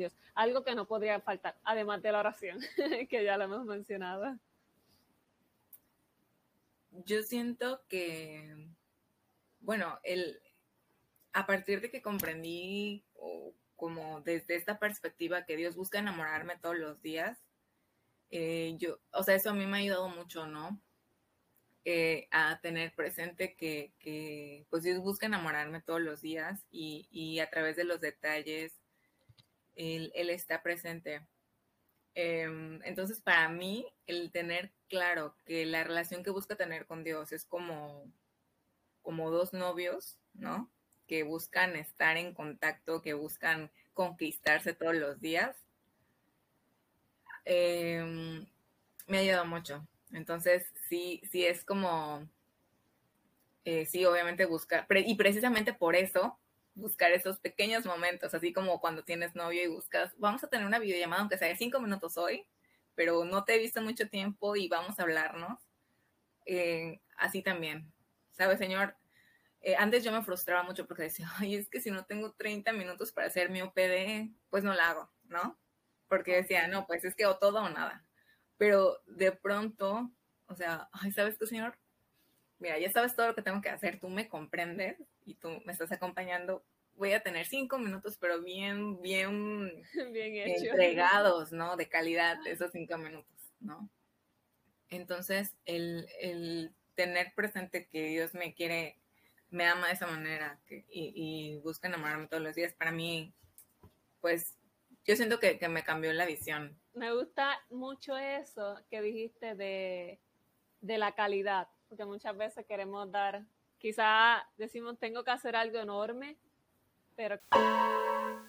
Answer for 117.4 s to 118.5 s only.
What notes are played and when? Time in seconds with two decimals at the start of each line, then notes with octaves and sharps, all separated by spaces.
117.52 A3 C5 C#5 A#5 B5 G#6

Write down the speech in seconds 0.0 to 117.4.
Dios? Algo que no podría faltar, además de la oración, que ya lo hemos mencionado yo siento que, bueno, el, a partir de que comprendí como desde esta perspectiva que Dios busca enamorarme todos los días, eh, yo, o sea, eso a mí me ha ayudado mucho, ¿no? Eh, a tener presente que, que, pues Dios busca enamorarme todos los días y, y a través de los detalles, Él, está presente. Em, entonces, para mí, el tener claro que la relación que busca tener con Dios es como, como dos novios, ¿no? Que buscan estar en contacto, que buscan conquistarse todos los días. Em, me ha ayudado mucho. Entonces, sí, sí es como, eh, sí, obviamente buscar, y precisamente por eso buscar esos pequeños momentos, así como cuando tienes novio y buscas, vamos a tener una videollamada, aunque sea de cinco minutos hoy, pero no te he visto mucho tiempo y vamos a hablarnos. Eh, así también, ¿sabes, señor? Eh, antes yo me frustraba mucho porque decía, ay, es que si no tengo 30 minutos para hacer mi OPD, pues no la hago, ¿no? Porque decía, no, pues es que o todo o nada. Pero de pronto, o sea, ay, ¿sabes qué, señor? Mira, ya sabes todo lo que tengo que hacer, tú me comprendes y tú me estás acompañando, voy a tener cinco minutos, pero bien, bien, bien entregados, ¿no? De calidad esos cinco minutos, ¿no? Entonces, el, tener presente que Dios me quiere, me ama de esa manera y, busca enamorarme todos los días, para mí pues yo siento que, que me cambió la visión. Me gusta mucho eso que dijiste de, de la calidad, porque muchas veces queremos dar, quizá decimos tengo que hacer algo enorme, pero